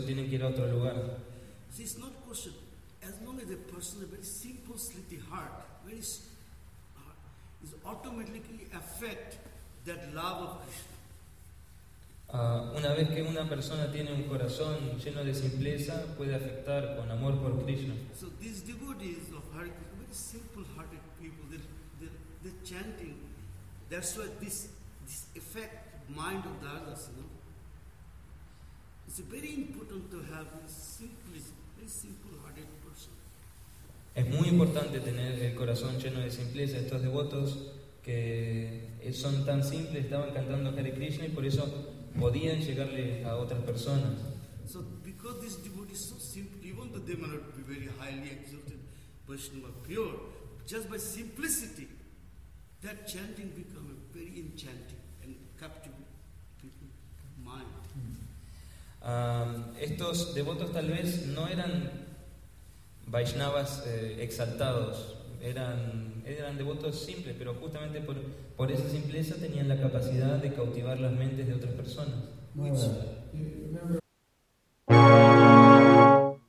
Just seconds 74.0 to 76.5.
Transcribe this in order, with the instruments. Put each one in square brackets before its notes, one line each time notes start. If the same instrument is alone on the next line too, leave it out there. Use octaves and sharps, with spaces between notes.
[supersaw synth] A#2 C#6 [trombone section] C#3 C#4